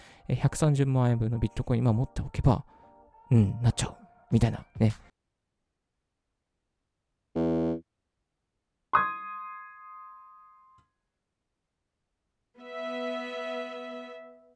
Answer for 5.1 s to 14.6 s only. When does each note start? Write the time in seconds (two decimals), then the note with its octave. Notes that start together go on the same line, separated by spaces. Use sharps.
7.35 E2
8.93 C6 D#6 G#6
12.57 B3 E5